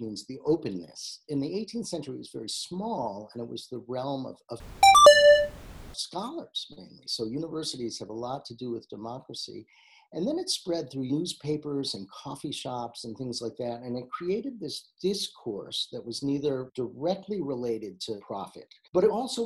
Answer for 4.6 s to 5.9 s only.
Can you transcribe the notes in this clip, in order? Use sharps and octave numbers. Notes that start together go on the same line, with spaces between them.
G5
D6
D5